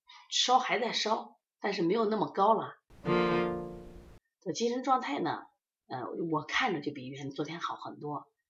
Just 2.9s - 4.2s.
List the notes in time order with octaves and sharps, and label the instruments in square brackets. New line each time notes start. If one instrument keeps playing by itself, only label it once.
[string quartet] D3 F3 A#3 F4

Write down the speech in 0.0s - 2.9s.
烧还在烧，但是没有那么高了。